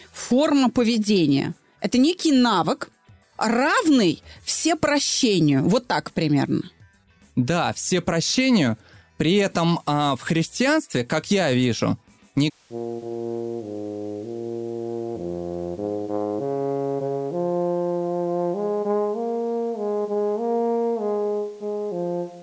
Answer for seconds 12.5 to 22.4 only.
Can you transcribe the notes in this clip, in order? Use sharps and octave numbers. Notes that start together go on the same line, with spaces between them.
A#2
A#2
G#2
A#2
F2
G#2
G#2
C#3
C#3
F3
G#3
G#3
A#3
G#3
G#3
A#3
G#3
G#3
F3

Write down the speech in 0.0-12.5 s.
форма поведения. Это некий навык, равный все прощению. Вот так примерно. Да, все прощению. При этом а, в христианстве, как я вижу, не